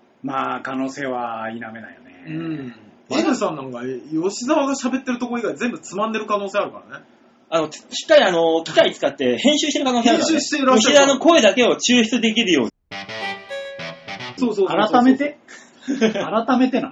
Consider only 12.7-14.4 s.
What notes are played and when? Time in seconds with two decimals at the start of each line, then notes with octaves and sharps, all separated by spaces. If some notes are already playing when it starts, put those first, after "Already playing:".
12.92 G2
13.09 A2
13.21 G2 G4
13.49 C#5
13.79 E2
14.08 G2
14.20 B2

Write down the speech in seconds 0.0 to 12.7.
まあ、可能性は否めないよね。うん。N さんなんか、吉沢が喋ってるとこ以外全部つまんでる可能性あるからね。あの、しっかりあの、機械使って編集してる可能性あるから、ね。編集してらっしゃる吉田の声だけを抽出できるように。